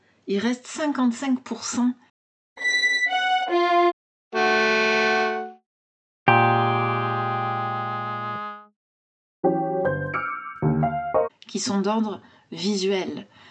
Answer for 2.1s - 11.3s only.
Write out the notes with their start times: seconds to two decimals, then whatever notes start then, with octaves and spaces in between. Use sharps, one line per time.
2.62 B6
3.09 F#5
3.50 F4
4.35 A3 F#4 F#5
6.28 A#2 G#3 G4
9.43 E3 F#3 C#4 G4 C#5
9.84 G1 C5 G6
10.13 D6 E6 F6 C#7 D7
10.62 D#2 D3
10.83 F5
11.14 A#4 C5 D#5 C#6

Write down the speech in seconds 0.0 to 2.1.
il reste 55%